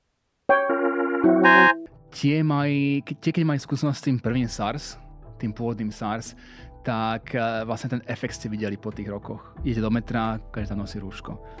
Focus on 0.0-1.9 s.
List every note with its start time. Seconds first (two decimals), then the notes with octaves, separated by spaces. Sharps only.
0.49 C#5 G5
0.69 C#4 F4 A#4
1.24 F#3 C4 E4 F#4
1.44 C5 G#5 A#5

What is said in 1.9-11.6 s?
Tie, maj, tie, keď majú skúsenosť s tým prvým SARS, tým pôvodným SARS, tak e, vlastne ten efekt ste videli po tých rokoch. Idete do metra, každý tam nosí rúško.